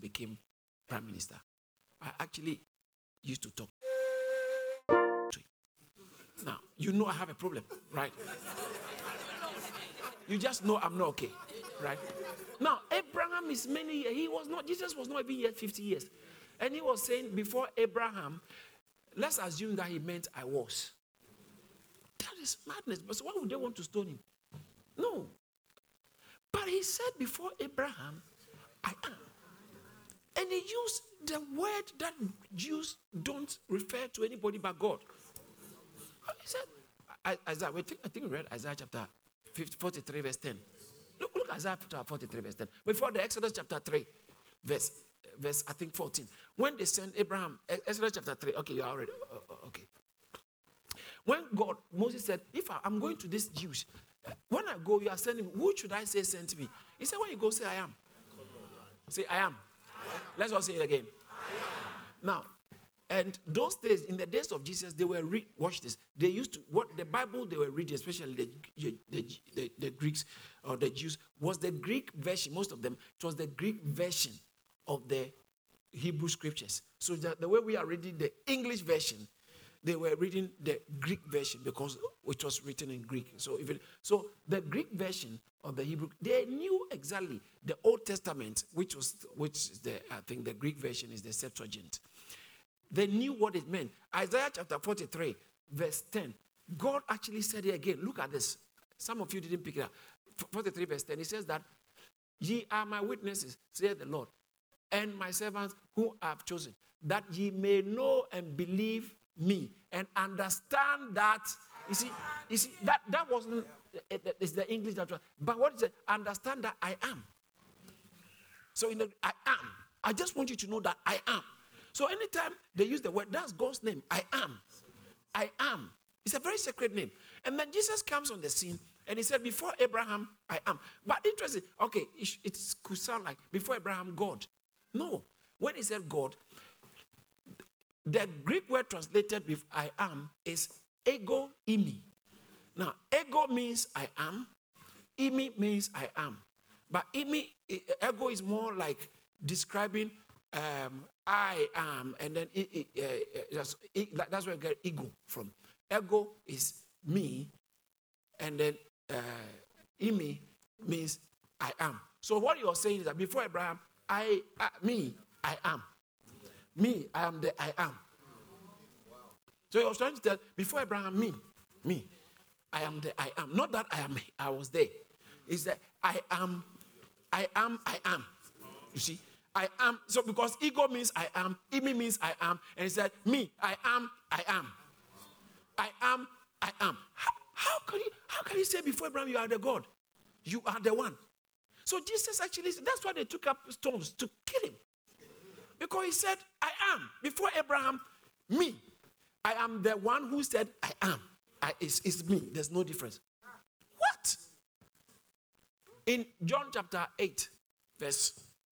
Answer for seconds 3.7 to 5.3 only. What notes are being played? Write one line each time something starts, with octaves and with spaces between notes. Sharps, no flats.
C5
F4 A#4 D5